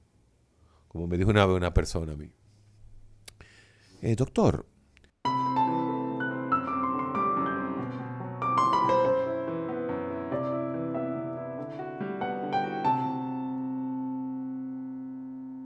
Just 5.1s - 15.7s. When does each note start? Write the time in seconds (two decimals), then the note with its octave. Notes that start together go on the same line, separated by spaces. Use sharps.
5.25 C3 B5
5.46 C4
5.56 A5
5.67 E3
5.88 A3
6.10 C3
6.20 F#6
6.31 C4
6.51 F#2 E6
6.67 D6
6.73 C4
6.83 C6
6.94 D3
6.99 C6
7.15 G3 D6
7.37 F#2
7.46 G6
7.57 C4
7.78 B2
7.99 B2
8.20 F#3
8.42 C4 D6
8.58 B2 C6
8.73 B5
8.83 B2
8.89 C5
9.05 F#2 C5
9.26 E4
9.48 E3
9.69 B3
9.89 F#2
10.10 E4
10.31 C3 D5
10.52 E4
10.74 E3
10.95 B3 E5
11.15 C3
11.37 E4
11.58 D3
11.79 F#4
12.01 G3
12.21 B3 F#5
12.43 D3
12.53 G5
12.64 F#4
12.85 C3 A5
13.05 C3